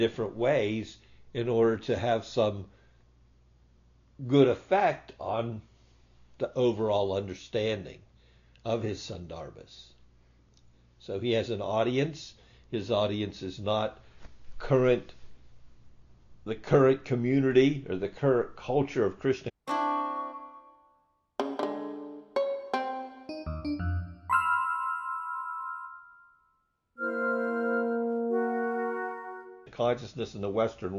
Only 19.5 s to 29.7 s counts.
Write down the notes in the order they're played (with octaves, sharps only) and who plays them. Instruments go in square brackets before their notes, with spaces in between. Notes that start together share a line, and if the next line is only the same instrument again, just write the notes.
[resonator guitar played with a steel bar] C4 D4 E4 [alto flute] C#6
[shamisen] C#3
D3 G#3
C#5
C4
[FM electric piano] D#4
D#2
D4
F2
B5 C6 E6 F6
[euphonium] A#3 [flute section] E4 C5 F6
[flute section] F#4 A#4